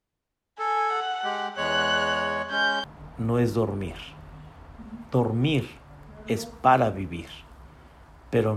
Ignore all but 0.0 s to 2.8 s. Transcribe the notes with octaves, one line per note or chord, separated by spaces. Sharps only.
A4 G#5
F#5
G#3 G4
E2 G#3 C#5 F#6
G#3 C#4 G6